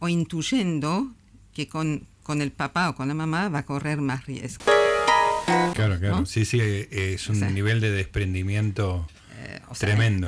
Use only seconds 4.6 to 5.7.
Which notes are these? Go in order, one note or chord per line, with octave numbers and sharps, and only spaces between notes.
G#4 A#4 C#5 D5 E5
D#5 A#5 B5
F3 D#4 F#4 B4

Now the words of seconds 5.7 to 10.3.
Claro, claro. ¿no? Sí, sí, es un O sea, nivel de desprendimiento. Eh, o sea, Tremendo.